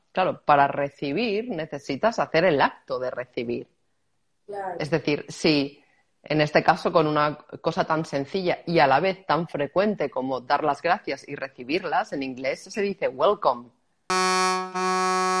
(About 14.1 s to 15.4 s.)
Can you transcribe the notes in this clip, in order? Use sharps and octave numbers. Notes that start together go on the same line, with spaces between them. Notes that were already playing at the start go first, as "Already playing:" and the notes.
Already playing: F#3
F#3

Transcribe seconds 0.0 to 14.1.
Claro, para recibir necesitas hacer el acto de recibir. Claro. Es decir, si en este caso con una cosa tan sencilla y a la vez tan frecuente como dar las gracias y recibirlas, en inglés se dice welcome.